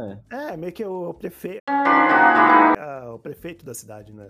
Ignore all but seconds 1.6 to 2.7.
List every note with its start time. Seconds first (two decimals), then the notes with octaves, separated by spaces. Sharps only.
1.67 C#4
1.85 D#3 F3 D4 C6
2.09 D#3 A#3 F#4 G#4
2.35 D#3 G#3 E4 G4
2.47 B3 D#4